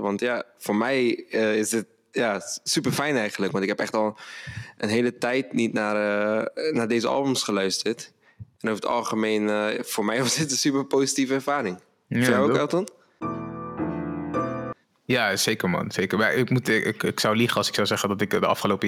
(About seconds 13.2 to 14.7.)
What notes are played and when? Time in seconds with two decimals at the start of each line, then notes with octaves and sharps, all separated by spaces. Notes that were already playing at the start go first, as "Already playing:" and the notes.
13.21 E2 B2 A3 E4 D6
13.78 E2 D3 F3 A3 D4
14.34 B2 A3 C4 E4 D6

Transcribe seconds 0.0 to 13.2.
Want ja, voor mij uh, is het ja, super fijn eigenlijk. Want ik heb echt al een hele tijd niet naar, uh, naar deze albums geluisterd. En over het algemeen, uh, voor mij was dit een super positieve ervaring. Ja, jou ook, Elton?